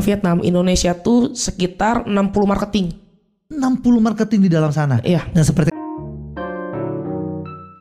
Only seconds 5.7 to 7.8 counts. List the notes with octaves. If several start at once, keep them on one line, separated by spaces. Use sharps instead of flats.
D#4 F4
D2
F#3 D4 F4 C5 D5 G6
A#2 D3 F#3 D4 E4 A4
F#2 D#3 F#3
E6